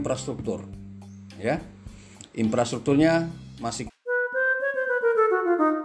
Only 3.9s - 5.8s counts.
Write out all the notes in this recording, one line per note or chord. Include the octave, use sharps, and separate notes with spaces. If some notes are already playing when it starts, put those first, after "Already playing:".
B4
C5
C#5
C5
B4
A#4
A4
F#4
F4
D#4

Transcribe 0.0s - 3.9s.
infrastruktur, ya, infrastrukturnya masih